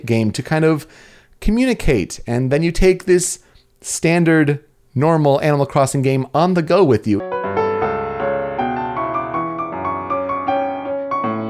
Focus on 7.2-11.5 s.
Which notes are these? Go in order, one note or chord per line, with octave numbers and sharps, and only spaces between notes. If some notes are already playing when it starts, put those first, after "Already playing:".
Already playing: F#3 C#5
B4
G2
A4
C#2 A4
C#2 C#5
B2 G5
A5
E4 C#6
D6
E3 C#6
D6
F#2
C#6
C#4 D6
C#6
C#4 G5
C#4
C#6
A2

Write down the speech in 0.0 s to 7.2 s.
game to kind of communicate. And then you take this standard, normal Animal Crossing game on the go with you.